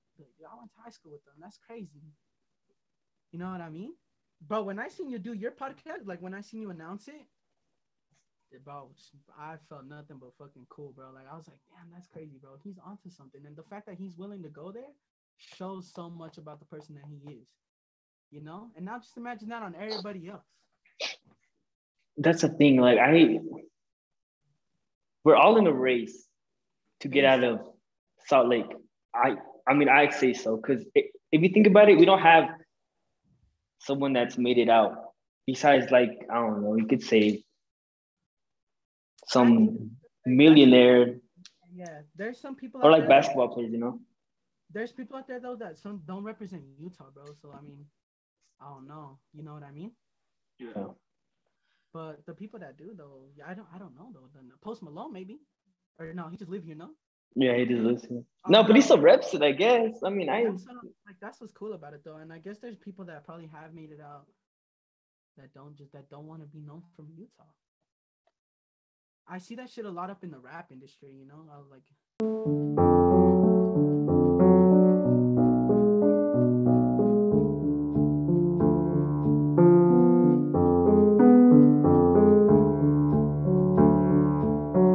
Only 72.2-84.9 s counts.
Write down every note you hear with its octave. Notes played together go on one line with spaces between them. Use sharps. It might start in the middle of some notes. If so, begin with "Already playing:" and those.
Already playing: A3
D3
F2
F#3
A3
D3
F2
F#3
D4
B2
B1
G#3
D4
B2
B1
G#3
D2
D3
D2
F3
D2
D3
D2
F3
B3
D3
F2
G#3
B3
D3
F2
G#3
D2
D3
D2
F#3
D2
D3
D2
F#3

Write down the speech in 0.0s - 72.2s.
Like, I went to high school with them. That's crazy. You know what I mean? Bro, when I seen you do your podcast, like when I seen you announce it, bro, I felt nothing but fucking cool, bro. Like I was like, damn, that's crazy, bro. He's onto something, and the fact that he's willing to go there shows so much about the person that he is. You know, and now just imagine that on everybody else. That's the thing. Like I, we're all in a race to get out of Salt Lake. I, I mean, I say so because if you think about it, we don't have someone that's made it out besides like I don't know. You could say some millionaire. Yeah, there's some people. Or like there, basketball players, you know. There's people out there though that some don't represent Utah, bro. So I mean, I don't know. You know what I mean? Yeah. But the people that do though, yeah, I don't, I don't know though. The Post Malone maybe, or no, he just live here, no. Yeah, he just lives here. Um, no, but he still reps it, I guess. I mean, I what, like that's what's cool about it though, and I guess there's people that probably have made it out that don't just that don't want to be known from Utah. I see that shit a lot up in the rap industry, you know, like